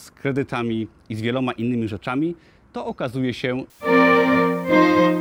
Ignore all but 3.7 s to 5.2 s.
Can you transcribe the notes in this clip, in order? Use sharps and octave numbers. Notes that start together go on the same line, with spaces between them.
F3 C4 A#4 D5
F3 D#4 C5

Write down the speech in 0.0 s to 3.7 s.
z kredytami i z wieloma innymi rzeczami, to okazuje się,